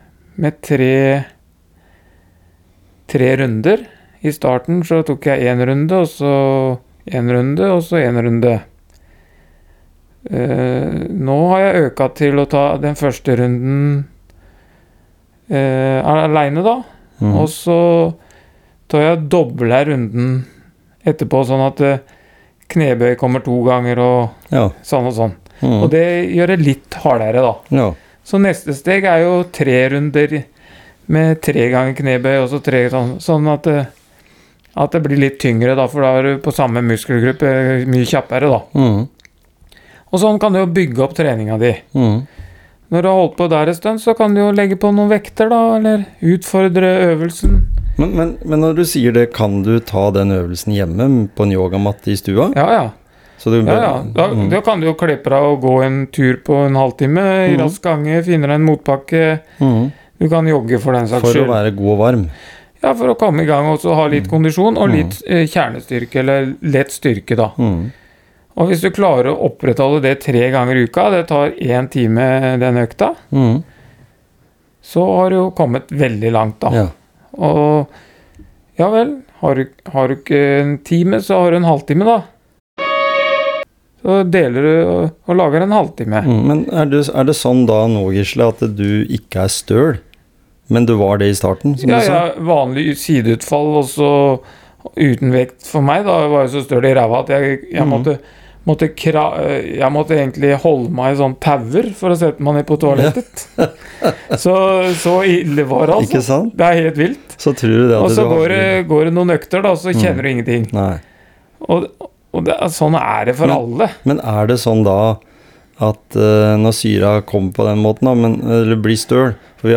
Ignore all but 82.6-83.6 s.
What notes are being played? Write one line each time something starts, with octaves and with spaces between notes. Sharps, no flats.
C#5 D#5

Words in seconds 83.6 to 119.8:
Så deler du og, og lager en halvtime. Mm. Men er det, er det sånn da nå, Gisle, at du ikke er støl? Men du var det i starten, som Ja, du sa? ja, vanlig sideutfall, og så uten vekt for meg, da var jeg så støl i ræva at jeg, jeg mm. måtte Måtte jeg måtte egentlig holde meg i sånn tauer for å sette meg ned på toalettet. så, så ille var det, altså. Ikke sant? Det er helt vilt. Så tror du det at Og så har- går det, går det noen økter, da, så kjenner du ingenting. Nei. Og, og det, sånn er det for Men- alle. Men er det sånn da at uh, når syra kommer på den måten, da, men, eller blir støl For vi